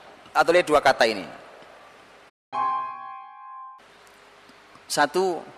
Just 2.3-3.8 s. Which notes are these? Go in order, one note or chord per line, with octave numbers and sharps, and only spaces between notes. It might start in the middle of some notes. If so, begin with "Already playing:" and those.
G5 G#5 C6 C#6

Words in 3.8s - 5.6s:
Satu